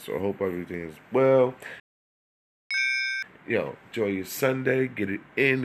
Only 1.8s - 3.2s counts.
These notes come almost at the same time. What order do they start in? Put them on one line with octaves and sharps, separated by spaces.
C#7 G6 D7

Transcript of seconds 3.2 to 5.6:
yo, enjoy your Sunday. Get it in.